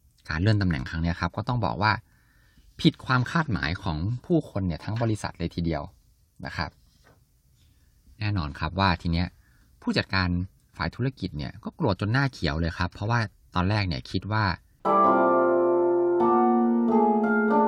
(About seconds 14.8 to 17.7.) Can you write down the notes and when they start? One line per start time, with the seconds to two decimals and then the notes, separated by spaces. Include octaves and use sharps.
14.85 G3 E4 A4 D5
15.04 C3 F4
16.20 A#3 A#4 F#5 A5
16.88 A3 G#4
17.23 F5
17.48 A#3 D4